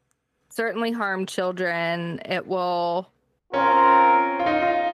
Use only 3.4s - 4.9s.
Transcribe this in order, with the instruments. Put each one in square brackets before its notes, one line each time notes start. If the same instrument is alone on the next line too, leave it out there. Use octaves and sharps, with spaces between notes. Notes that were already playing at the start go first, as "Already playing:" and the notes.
[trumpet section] C4 F4 A#4 [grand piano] C#4
[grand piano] F4
D#4
F4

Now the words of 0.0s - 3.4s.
certainly harm children. It will